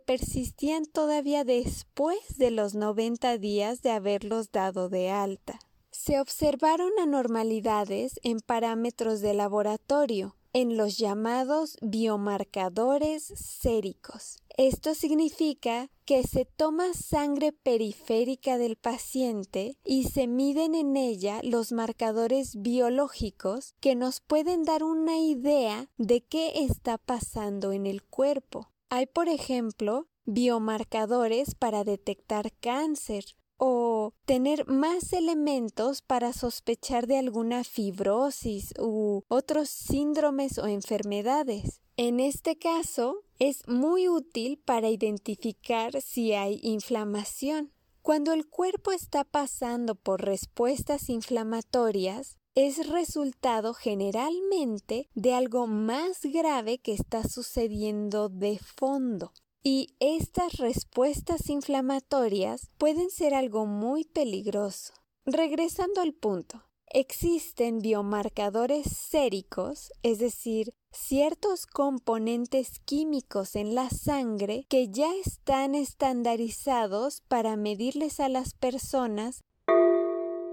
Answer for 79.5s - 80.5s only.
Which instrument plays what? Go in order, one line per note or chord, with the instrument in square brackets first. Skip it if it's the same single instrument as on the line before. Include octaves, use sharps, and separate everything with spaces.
[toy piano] F4 G4 A4 E5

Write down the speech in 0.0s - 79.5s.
persistían todavía después de los 90 días de haberlos dado de alta. Se observaron anormalidades en parámetros de laboratorio, en los llamados biomarcadores séricos. Esto significa que se toma sangre periférica del paciente y se miden en ella los marcadores biológicos que nos pueden dar una idea de qué está pasando en el cuerpo. Hay, por ejemplo, biomarcadores para detectar cáncer o tener más elementos para sospechar de alguna fibrosis u otros síndromes o enfermedades. En este caso, es muy útil para identificar si hay inflamación. Cuando el cuerpo está pasando por respuestas inflamatorias, es resultado generalmente de algo más grave que está sucediendo de fondo. Y estas respuestas inflamatorias pueden ser algo muy peligroso. Regresando al punto, existen biomarcadores séricos, es decir, ciertos componentes químicos en la sangre que ya están estandarizados para medirles a las personas